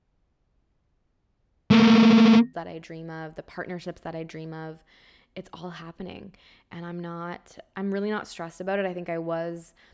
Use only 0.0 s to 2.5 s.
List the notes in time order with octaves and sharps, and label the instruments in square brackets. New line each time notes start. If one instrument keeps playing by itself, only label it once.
[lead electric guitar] A3 A#3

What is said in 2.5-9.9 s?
that I dream of, the partnerships that I dream of. It's all happening. And I'm not, I'm really not stressed about it. I think I was,